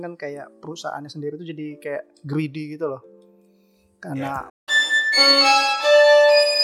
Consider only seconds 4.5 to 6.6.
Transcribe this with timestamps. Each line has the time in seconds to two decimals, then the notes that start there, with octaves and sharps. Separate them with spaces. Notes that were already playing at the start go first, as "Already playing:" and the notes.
4.69 A6
5.13 C#4 C#7
5.43 G#5 E6
5.81 D5 A5
6.30 D#7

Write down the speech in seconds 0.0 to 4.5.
kan kayak perusahaannya sendiri tuh jadi kayak greedy gitu loh. Karena